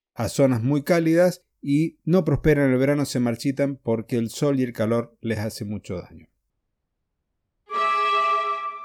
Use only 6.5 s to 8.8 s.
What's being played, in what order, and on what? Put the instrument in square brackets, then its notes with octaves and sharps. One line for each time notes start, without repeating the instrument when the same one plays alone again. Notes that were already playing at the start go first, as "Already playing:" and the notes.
[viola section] G#4 E5 [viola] D6